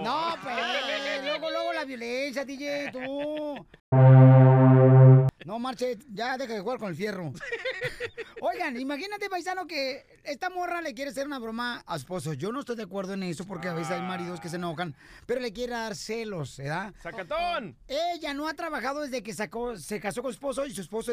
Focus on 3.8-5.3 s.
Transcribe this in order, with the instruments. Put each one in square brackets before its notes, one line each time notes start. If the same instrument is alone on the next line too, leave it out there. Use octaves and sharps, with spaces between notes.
[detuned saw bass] C3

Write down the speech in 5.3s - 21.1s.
No, marche, ya deja de jugar con el fierro. Oigan, imagínate, paisano, que esta morra le quiere hacer una broma a su esposo. Yo no estoy de acuerdo en eso porque a veces hay maridos que se enojan, pero le quiere dar celos, ¿verdad? ¡Sacatón! Ella no ha trabajado desde que sacó, se casó con su esposo y su esposo